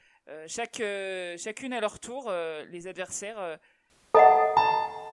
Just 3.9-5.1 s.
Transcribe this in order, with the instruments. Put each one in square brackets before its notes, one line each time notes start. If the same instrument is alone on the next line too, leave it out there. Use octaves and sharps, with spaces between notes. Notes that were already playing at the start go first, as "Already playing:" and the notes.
[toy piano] A4 D#5 F#5 [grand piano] A5
[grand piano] A5